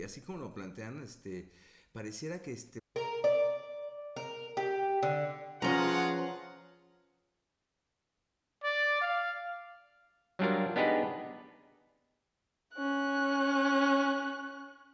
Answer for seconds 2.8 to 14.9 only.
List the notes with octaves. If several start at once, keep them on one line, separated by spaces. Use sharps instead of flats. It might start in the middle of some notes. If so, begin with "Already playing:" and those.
A#4
D5
A#4
G4
D3
F3 C#4 F4 G#4 B4 F#5 A#5
D5
F5
F#3 G3 D4 F4 A#4
B3 D4 D#4 G4 G#4 B4
C#4 F#6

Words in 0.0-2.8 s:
así como lo plantean, este, pareciera que este,